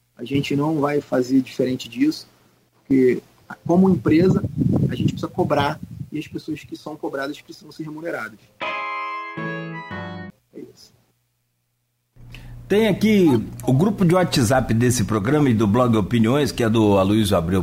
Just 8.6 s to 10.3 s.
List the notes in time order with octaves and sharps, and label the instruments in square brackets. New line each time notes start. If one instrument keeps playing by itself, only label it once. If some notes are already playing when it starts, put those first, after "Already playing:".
[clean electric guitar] E4 G#4 [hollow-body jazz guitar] C#5 D#5 [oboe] C6
[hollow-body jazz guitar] E3 A3 [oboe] C#5
[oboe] B5
[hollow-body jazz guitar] G2 F3 [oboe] F#4